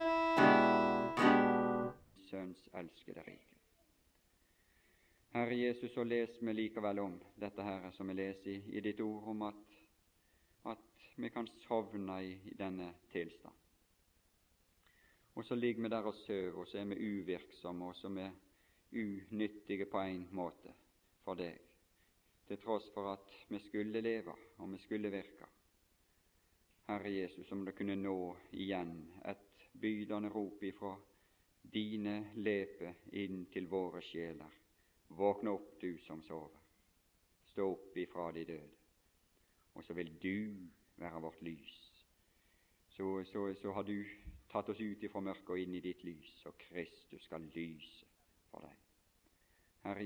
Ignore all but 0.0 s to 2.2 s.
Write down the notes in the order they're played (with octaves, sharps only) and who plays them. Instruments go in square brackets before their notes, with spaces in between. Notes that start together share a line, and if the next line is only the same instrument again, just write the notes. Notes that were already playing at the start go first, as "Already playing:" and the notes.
Already playing: [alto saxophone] E4
[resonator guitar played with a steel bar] B2 G#3 B3 D4 G4
B2 G#3 B3 D4 G4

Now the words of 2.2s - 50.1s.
sønns elskede rike. Herre Jesus, så les vi likevel om dette her som vi leser i, i ditt ord, om at, at vi kan sovne i, i denne tilstand. Og så ligger vi der og sover, og så er vi uvirksomme, og så er vi unyttige på en måte for deg, til tross for at vi skulle leve og vi skulle virke. Herre Jesus, om det kunne nå igjen et bydende rop ifra dine leper inn til våre sjeler. Våkne opp, du som sover. Stå opp ifra de døde. Og så vil du være vårt lys. Så, så, så har du tatt oss ut ifra mørket og inn i ditt lys, og Kristus skal lyse for deg. Herre